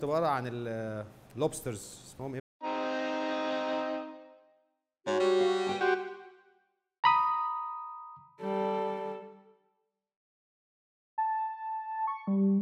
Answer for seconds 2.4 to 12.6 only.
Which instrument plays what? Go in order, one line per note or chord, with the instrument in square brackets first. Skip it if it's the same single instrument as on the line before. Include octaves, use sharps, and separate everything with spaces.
[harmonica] C4 D#4 A#5
[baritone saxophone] G#2 [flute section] F#4 [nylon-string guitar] C#5
[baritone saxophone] G3
[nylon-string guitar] F5
B4 G5 G#5
[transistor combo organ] F#4 G4 [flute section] C6
[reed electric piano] A#5 B5 D#6
[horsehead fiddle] G3 A4
[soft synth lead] A5
C#6
G3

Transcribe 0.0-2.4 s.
بقرأ عن اللوبسترز اسمهم إيه